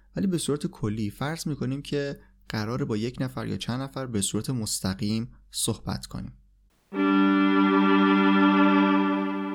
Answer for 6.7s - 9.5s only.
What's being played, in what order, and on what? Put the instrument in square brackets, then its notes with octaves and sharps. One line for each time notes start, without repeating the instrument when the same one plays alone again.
[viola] G3 D4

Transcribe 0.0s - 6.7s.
ولی به صورت کلی فرض می‌کنیم که قرار با یک نفر یا چند نفر به صورت مستقیم صحبت کنیم.